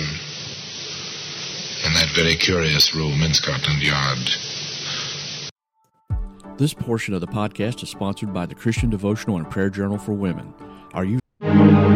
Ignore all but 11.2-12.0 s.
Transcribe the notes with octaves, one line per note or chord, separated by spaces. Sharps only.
G2 D#3 G#3